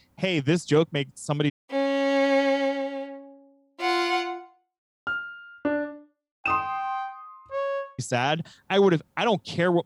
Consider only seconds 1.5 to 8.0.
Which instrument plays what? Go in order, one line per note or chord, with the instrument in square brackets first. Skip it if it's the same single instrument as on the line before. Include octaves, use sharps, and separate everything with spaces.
[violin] C#4
F4 F#5
[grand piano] F6
D4
[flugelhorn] G5 [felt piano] C6 D#6 E7
[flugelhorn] C#5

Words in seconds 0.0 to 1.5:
hey this joke made somebody